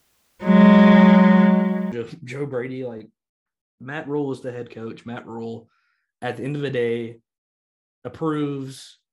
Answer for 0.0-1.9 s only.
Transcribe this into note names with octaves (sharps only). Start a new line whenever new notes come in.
F#3 G#3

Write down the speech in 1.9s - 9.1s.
Joe, Joe Brady. Like Matt Rhule is the head coach. Matt Rhule, at the end of the day, approves